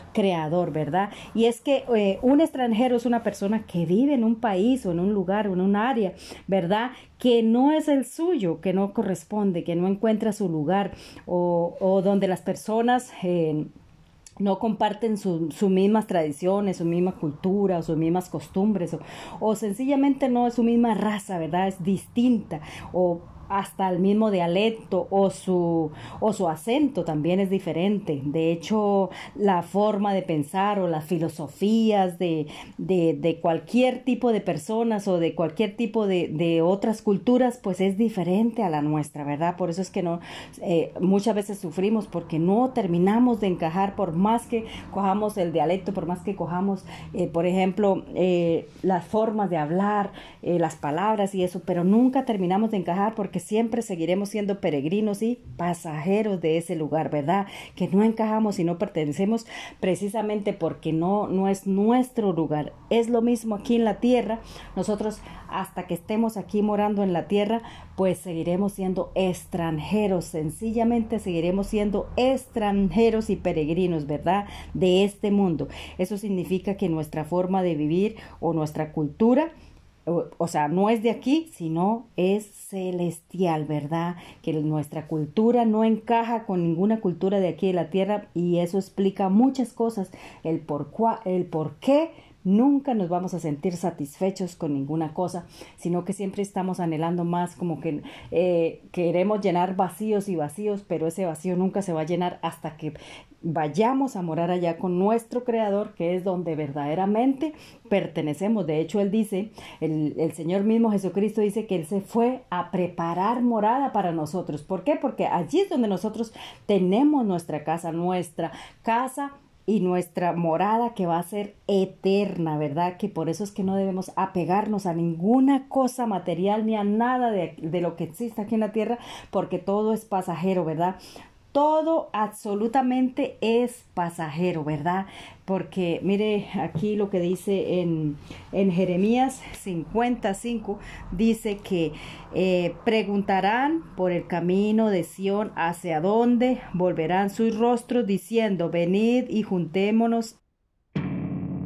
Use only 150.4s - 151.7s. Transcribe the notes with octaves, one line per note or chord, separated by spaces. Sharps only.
F1 F#2 D3 D#3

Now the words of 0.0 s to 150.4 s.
creador, ¿verdad? Y es que eh, un extranjero es una persona que vive en un país o en un lugar o en un área, ¿verdad? Que no es el suyo, que no corresponde, que no encuentra su lugar o, o donde las personas... Eh, no comparten sus mismas tradiciones, su misma cultura o sus mismas costumbres o, o, sencillamente no es su misma raza, ¿verdad? Es distinta o hasta el mismo dialecto o su, o su acento también es diferente. De hecho, la forma de pensar o las filosofías de, de, cualquier tipo de personas o de cualquier tipo de, de, otras culturas, pues es diferente a la nuestra, ¿verdad? Por eso es que no, eh, muchas veces sufrimos porque no terminamos de encajar por más que cojamos el dialecto, por más que cojamos, eh, por ejemplo, eh, las formas de hablar, las palabras y eso, pero nunca terminamos de encajar porque siempre seguiremos siendo peregrinos y pasajeros de ese lugar, ¿verdad? Que no encajamos y no pertenecemos precisamente porque no, no es nuestro lugar. Es lo mismo aquí en la tierra. Nosotros hasta que estemos aquí morando en la tierra, pues seguiremos siendo extranjeros, sencillamente seguiremos siendo extranjeros y peregrinos, ¿verdad? De este mundo. Eso significa que nuestra forma de vivir o nuestra cultura, o, sea, no es de aquí, sino es celestial, ¿verdad? Que nuestra cultura no encaja con ninguna cultura de aquí de la tierra y eso explica muchas cosas, el por, el por qué Nunca nos vamos a sentir satisfechos con ninguna cosa, sino que siempre estamos anhelando más, como que eh, queremos llenar vacíos y vacíos, pero ese vacío nunca se va a llenar hasta que vayamos a morar allá con nuestro Creador, que es donde verdaderamente pertenecemos. De hecho, Él dice, el, el Señor mismo Jesucristo dice que Él se fue a preparar morada para nosotros. ¿Por qué? Porque allí es donde nosotros tenemos nuestra casa, nuestra casa y nuestra morada que va a ser eterna, ¿verdad? Que por eso es que no debemos apegarnos a ninguna cosa material ni a nada de, de lo que existe aquí en la tierra, porque todo es pasajero, ¿verdad? Todo absolutamente es pasajero, ¿verdad? Porque mire aquí lo que dice en, en Jeremías 55, dice que eh, preguntarán por el camino de Sión hacia dónde volverán sus rostros diciendo, venid y juntémonos